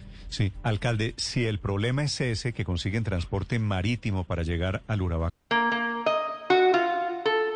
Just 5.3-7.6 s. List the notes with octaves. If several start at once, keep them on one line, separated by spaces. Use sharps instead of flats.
A#3
A#3
D#5
F#4
F4
A4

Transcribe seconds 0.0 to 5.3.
Sí, alcalde, si el problema es ese, que consiguen transporte marítimo para llegar al Urabá